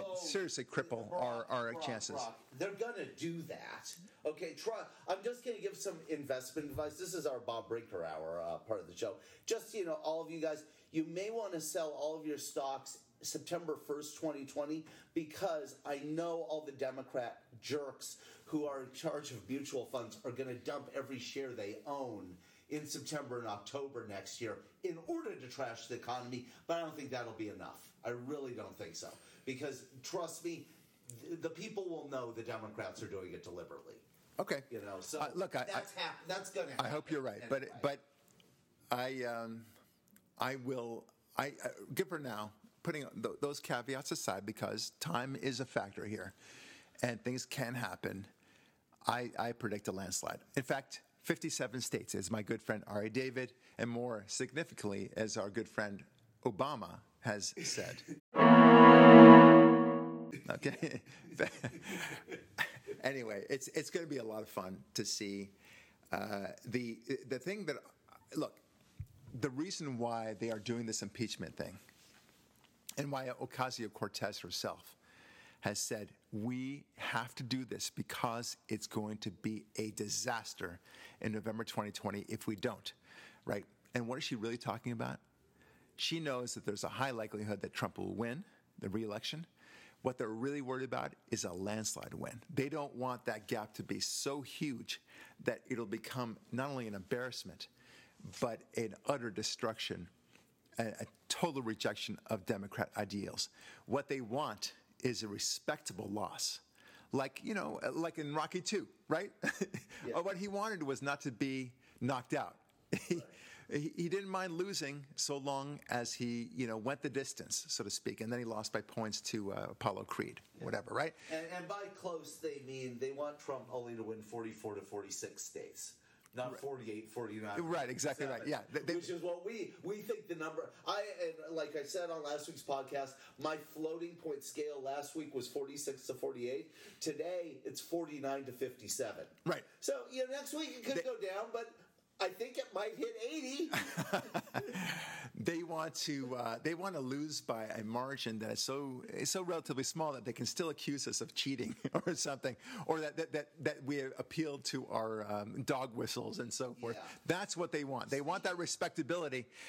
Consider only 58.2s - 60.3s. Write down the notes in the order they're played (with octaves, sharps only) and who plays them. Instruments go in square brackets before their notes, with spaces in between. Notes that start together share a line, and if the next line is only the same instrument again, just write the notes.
[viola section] E3 A#3 B3 C#5